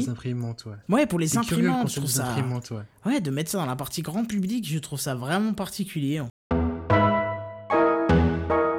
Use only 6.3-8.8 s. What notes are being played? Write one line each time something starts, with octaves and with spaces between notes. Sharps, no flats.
E2 E3
G#2 G#3 B4 E5 B5
E4 A#4 D#5 G#5 C#6
E2 E3
E4 A#4 D#5 G#5 C#6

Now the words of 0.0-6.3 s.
des imprimantes, ouais. Ouais, pour les C'est le imprimantes, je concept trouve des ça. imprimantes, ouais. Ouais, de mettre ça dans la partie grand public, je trouve ça vraiment particulier en